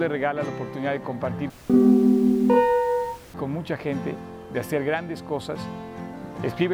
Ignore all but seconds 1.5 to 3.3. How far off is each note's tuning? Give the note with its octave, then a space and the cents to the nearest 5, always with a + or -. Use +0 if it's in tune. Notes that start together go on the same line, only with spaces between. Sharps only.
G#3 +0 B3 +0 G4 -30
B4 -15 A#5 -10